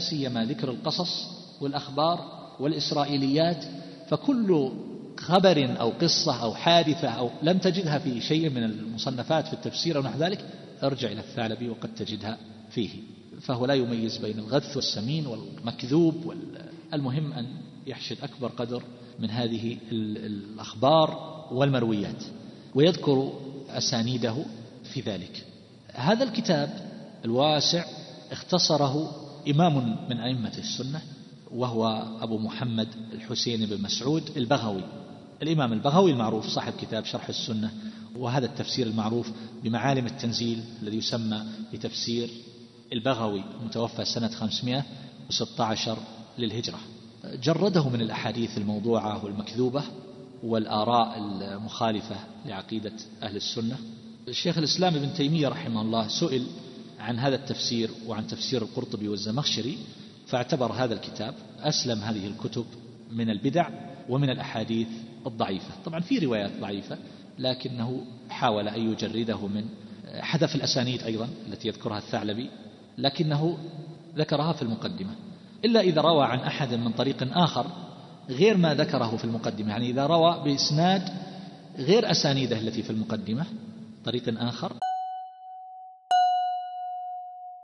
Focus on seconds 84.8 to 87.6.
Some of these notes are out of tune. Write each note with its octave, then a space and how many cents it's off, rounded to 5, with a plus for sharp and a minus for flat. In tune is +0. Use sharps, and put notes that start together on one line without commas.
F#5 +15
F#5 -30